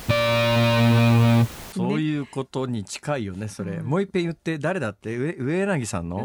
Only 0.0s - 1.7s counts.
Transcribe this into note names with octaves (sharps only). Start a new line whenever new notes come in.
A#2 D5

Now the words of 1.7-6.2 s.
そういうことに近いよねそれ、うん、もう一遍言って誰だって？上上柳さんの？